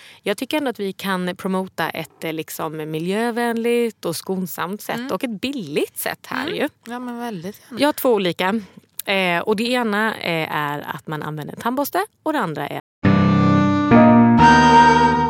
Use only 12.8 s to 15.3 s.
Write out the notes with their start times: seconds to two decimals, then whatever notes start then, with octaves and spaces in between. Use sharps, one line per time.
13.04 G2 C3 E3 D4
13.91 A#2 A#3 D#5
14.38 D#2 B3 A#4 G6